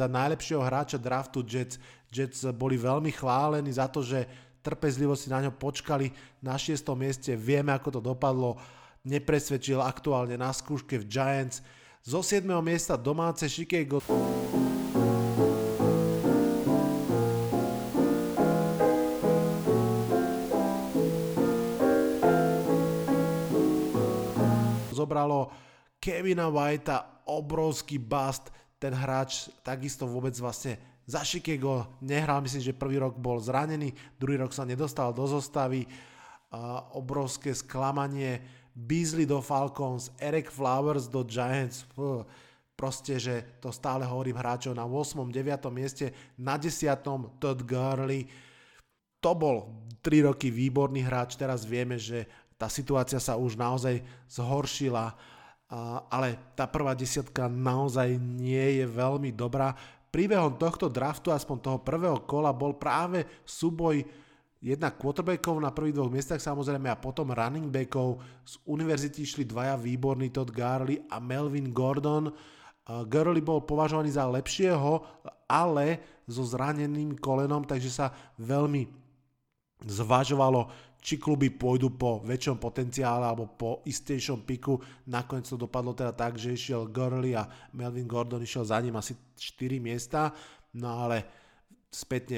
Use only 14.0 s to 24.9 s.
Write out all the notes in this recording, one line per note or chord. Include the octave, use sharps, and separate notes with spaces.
B2 G3 C4 E4 A4
C3 F3 G#3 C4
A#2 F#3 A#3 C#4
A2 F3 A3 C#4
A2 E3 A3
C3 F3 A#3 D4
D3 G3 C4 E4 A4
A#2 F3 A#3
B2 G#3 C#4 F4
C#3 F3 A#3 D4
E3 G#3 C#4 F4
B3 D#4 G#4 C5
E3 G#3 B3
A#2 F#3 A3
F#3 A3 C4 F4
G3 C4 E4 G#4 C5
C#3 E3 A3
C#3 F3 A#3
C4 D#4 G4 A#4 C#5
E3 A3 C4 F4 A4
E3 A3 C#4
E3 G#3 C#4
D#3 F#3 A3 C4
A2 F#3 B3
A#2 F3 G#3